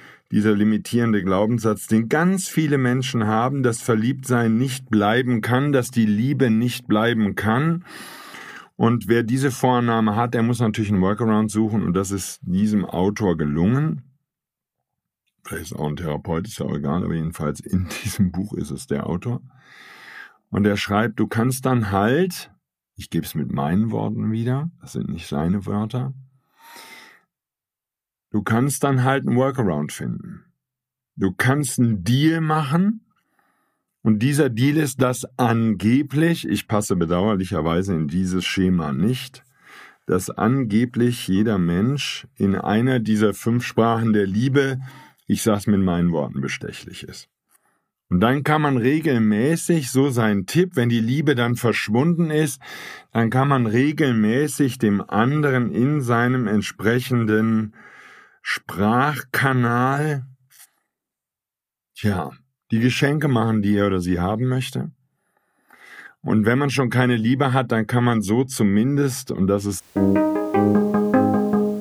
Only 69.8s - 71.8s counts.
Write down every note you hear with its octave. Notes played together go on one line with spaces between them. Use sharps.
G2 D#4
D#4
G#4
G#2 G4
G#3
G#3
G#2 C4
G#3
G#3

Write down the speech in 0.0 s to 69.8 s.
dieser limitierende Glaubenssatz, den ganz viele Menschen haben, dass Verliebtsein nicht bleiben kann, dass die Liebe nicht bleiben kann. Und wer diese Vorannahme hat, der muss natürlich einen Workaround suchen und das ist diesem Autor gelungen. Vielleicht ist auch ein Therapeut, ist ja auch egal, aber jedenfalls in diesem Buch ist es der Autor. Und er schreibt, du kannst dann halt ich gebe es mit meinen Worten wieder, das sind nicht seine Wörter. Du kannst dann halt einen Workaround finden. Du kannst einen Deal machen und dieser Deal ist, dass angeblich, ich passe bedauerlicherweise in dieses Schema nicht, dass angeblich jeder Mensch in einer dieser fünf Sprachen der Liebe, ich sag's mit meinen Worten, bestechlich ist. Und dann kann man regelmäßig, so sein Tipp, wenn die Liebe dann verschwunden ist, dann kann man regelmäßig dem anderen in seinem entsprechenden Sprachkanal, ja, die Geschenke machen, die er oder sie haben möchte. Und wenn man schon keine Liebe hat, dann kann man so zumindest, und das ist